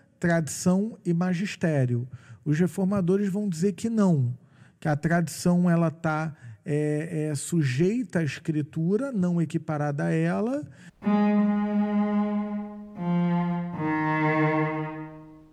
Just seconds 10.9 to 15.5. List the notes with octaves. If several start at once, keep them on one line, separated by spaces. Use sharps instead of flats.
G#3
G#3
F3
D#3